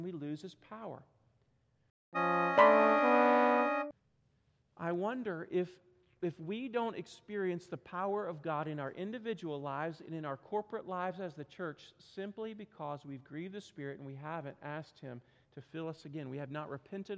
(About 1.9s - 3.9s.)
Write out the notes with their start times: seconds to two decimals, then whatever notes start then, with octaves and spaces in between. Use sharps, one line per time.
2.15 F3 C#4 D#5 D#6
2.58 A3 D4 D5 B5 C6
3.03 B3